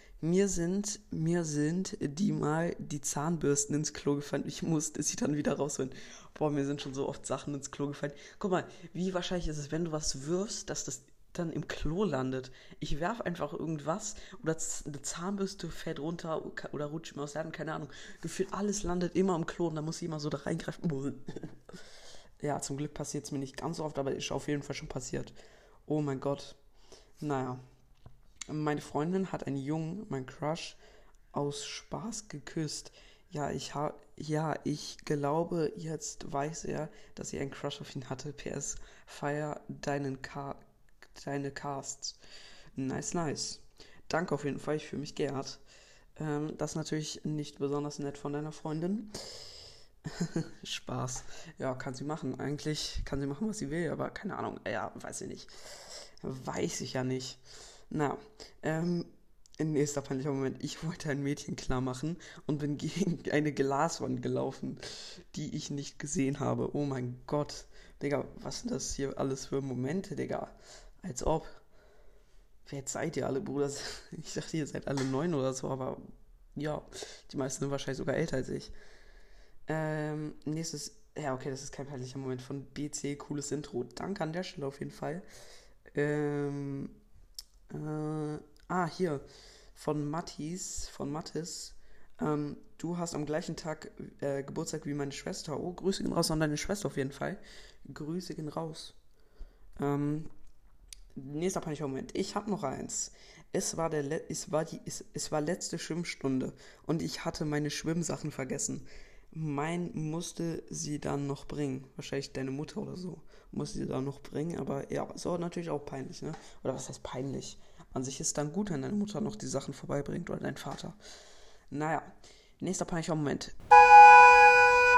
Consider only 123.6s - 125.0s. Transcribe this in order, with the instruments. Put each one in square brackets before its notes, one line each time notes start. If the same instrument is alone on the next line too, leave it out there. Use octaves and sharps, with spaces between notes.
[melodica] B4 [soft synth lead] G#5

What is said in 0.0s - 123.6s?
Mir sind, mir sind die mal die Zahnbürsten ins Klo gefallen. Ich musste sie dann wieder rausholen. Boah, mir sind schon so oft Sachen ins Klo gefallen. Guck mal, wie wahrscheinlich ist es, wenn du was wirfst, dass das dann im Klo landet. Ich werfe einfach irgendwas oder eine Zahnbürste fällt runter oder rutscht mir aus der Hand, keine Ahnung. Gefühlt alles landet immer im Klo und da muss ich immer so da reingreifen. ja, zum Glück passiert es mir nicht ganz so oft, aber ist auf jeden Fall schon passiert. Oh mein Gott. Naja. Meine Freundin hat einen Jungen, mein Crush, aus Spaß geküsst. Ja, ich ha ja, ich glaube, jetzt weiß er, dass sie einen Crush auf ihn hatte. PS, feier deinen Ka deine Casts. Nice, nice. Danke auf jeden Fall, ich fühle mich geehrt. Ähm, das ist natürlich nicht besonders nett von deiner Freundin. Spaß. Ja, kann sie machen. Eigentlich kann sie machen, was sie will, aber keine Ahnung. Ja, weiß ich nicht. Weiß ich ja nicht. Na, ähm, nächster peinlicher Moment. Ich wollte ein Mädchen klar machen und bin gegen eine Glaswand gelaufen, die ich nicht gesehen habe. Oh mein Gott. Digga, was sind das hier alles für Momente, Digga? Als ob. Wer seid ihr alle, Bruder? Ich dachte, ihr seid alle neun oder so, aber ja, die meisten sind wahrscheinlich sogar älter als ich. Ähm, nächstes, ja, okay, das ist kein peinlicher Moment von BC, cooles Intro. Danke an der Stelle auf jeden Fall. Ähm, äh, ah, hier, von Mattis, von Mattis. Ähm, du hast am gleichen Tag äh, Geburtstag wie meine Schwester. Oh, Grüße gehen raus an deine Schwester auf jeden Fall. Grüße gehen raus. Ähm, nächster peinlicher Moment. Ich habe noch eins. Es war, der Le es, war die, es, es war letzte Schwimmstunde und ich hatte meine Schwimmsachen vergessen. Mein musste sie dann noch bringen. Wahrscheinlich deine Mutter oder so. Musste sie dann noch bringen, aber ja, ist auch natürlich auch peinlich, ne? Oder was heißt peinlich? An sich ist dann gut, wenn deine Mutter noch die Sachen vorbeibringt oder dein Vater. Naja, nächster peinlicher Moment.